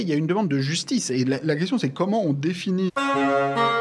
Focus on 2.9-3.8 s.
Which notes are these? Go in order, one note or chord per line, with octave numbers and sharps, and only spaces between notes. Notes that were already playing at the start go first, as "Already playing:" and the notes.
C#4
C#3
A#3